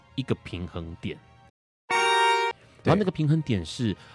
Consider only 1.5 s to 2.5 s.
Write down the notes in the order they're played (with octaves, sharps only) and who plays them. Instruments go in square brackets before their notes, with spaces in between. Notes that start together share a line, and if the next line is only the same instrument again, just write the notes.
[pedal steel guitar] F#4 G4 [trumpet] A#4 [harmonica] A#5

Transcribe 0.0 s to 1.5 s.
一个平衡点，